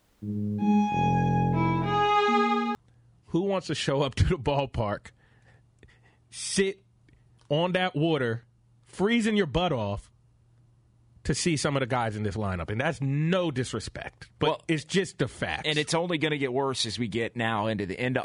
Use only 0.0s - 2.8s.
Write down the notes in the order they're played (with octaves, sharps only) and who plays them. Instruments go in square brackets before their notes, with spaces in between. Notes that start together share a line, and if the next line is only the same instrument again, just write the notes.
[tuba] G#2
[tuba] G#3 [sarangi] G#5
[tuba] F1
[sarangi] E4
G#4
[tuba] A#3